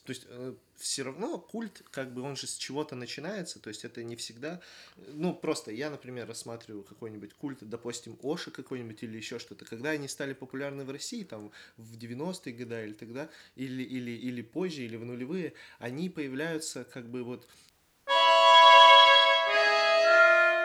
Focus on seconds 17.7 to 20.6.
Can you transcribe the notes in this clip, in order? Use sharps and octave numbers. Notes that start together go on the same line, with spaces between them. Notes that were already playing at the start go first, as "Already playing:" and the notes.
C#5 E5 B5
G#4 D#5 E5
F4